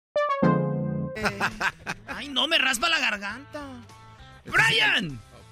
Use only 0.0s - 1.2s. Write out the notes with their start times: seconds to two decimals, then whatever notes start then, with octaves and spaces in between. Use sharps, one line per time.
0.16 D5
0.29 C#5
0.42 F2 D3 F3 G#3 B3 C5